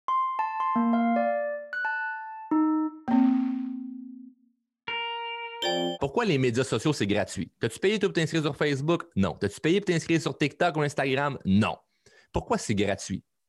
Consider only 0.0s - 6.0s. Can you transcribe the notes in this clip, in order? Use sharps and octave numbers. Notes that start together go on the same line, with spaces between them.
C6
A5
C6
A#3
F5
D5
F#6
A5
D#4
A#3 C4
A#4
F2 C5 D5 G5 G7